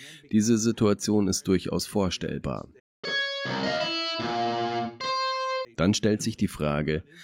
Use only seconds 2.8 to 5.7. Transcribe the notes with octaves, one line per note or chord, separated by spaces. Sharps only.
C#5
C2
D#5 F5
E4
A#2
C5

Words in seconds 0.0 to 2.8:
Diese Situation ist durchaus vorstellbar.